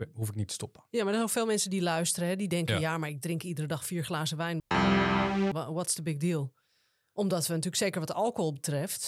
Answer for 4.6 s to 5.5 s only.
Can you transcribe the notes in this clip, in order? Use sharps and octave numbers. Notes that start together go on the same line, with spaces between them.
C2 F2 G3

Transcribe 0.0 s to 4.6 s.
hoef ik niet te stoppen. Ja, maar er zijn veel mensen die luisteren, hè, die denken: ja. Ja. maar ik drink iedere dag vier glazen wijn.